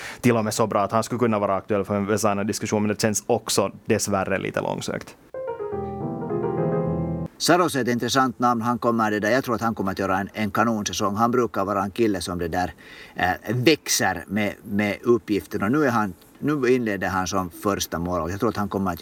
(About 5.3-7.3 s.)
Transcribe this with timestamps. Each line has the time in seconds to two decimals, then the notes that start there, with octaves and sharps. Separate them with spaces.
5.34 C5
5.47 A#4
5.59 G#4
5.72 E1 G4
6.00 E2 E3 A#3
6.21 A#4
6.29 E1 F4 G#4
6.43 G4 A#4
6.57 E2 E3 A#3 G#4 C5
6.72 G#4 C5
6.86 E1